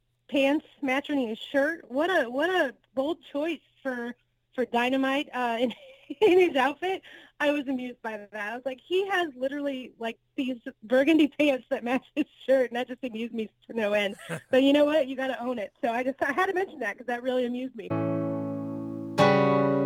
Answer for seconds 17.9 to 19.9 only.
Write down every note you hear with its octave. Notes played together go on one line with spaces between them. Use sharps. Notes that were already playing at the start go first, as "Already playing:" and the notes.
Already playing: A2 E3 A3 C#4
C#3 G3 C#4 F#4 B4